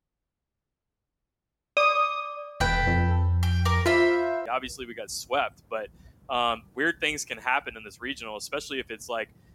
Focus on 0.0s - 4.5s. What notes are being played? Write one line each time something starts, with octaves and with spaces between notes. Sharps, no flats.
D5 D6 D#6
E1 A4 B4 G5
F2
G5
A#4 D6
F4 C5 E5 B5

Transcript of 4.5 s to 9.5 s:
Obviously we got swept but um, weird things can happen in this regional especially if it's like